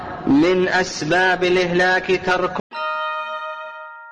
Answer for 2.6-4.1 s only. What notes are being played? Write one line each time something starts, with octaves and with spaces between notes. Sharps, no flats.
D#5 A#5 F6 A#6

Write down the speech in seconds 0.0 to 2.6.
من أسباب الإهلاك ترك